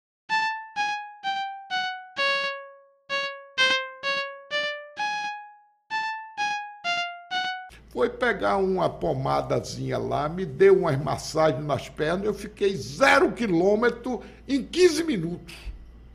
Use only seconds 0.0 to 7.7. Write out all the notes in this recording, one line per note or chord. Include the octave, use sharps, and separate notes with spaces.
A5
G#5
G5
F#5
C#5
C#5
C5
C#5
D5
G#5
A5
G#5
F5
F#5